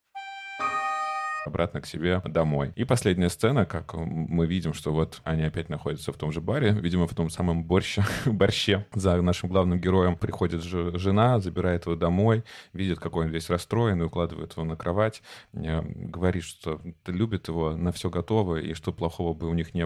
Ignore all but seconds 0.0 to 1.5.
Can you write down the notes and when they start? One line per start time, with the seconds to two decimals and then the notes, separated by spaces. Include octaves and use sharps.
0.15 G5
0.60 D#5 C#6 D#6 D7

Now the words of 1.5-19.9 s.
обратно к себе домой. И последняя сцена, как мы видим, что вот они опять находятся в том же баре, видимо, в том самом борще, борще за нашим главным героем приходит жена, забирает его домой, видит, какой он весь расстроен, и укладывает его на кровать, э, говорит, что любит его, на все готово, и что плохого бы у них не